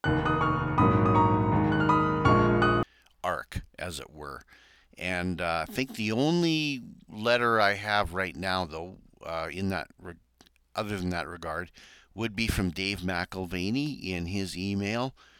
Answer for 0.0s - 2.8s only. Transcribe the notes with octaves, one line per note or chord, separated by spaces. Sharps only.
F1 D#2 D#3 F#6
D#6 F#6
C#6 F6
A#1 G#2 F#3 A#3 B5 D#6
D#6
A#5 C#6
D#2 D#3 G#3
F#6
F6
B5 D#6
A#1 A#2 F3 G#3 C#6 F6
D#6 F#6